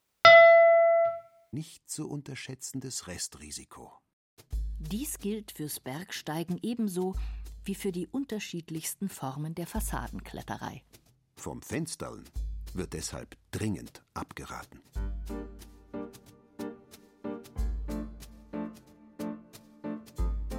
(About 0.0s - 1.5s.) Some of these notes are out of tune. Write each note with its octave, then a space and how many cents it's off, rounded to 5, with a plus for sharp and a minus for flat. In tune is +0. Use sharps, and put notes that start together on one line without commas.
E5 +30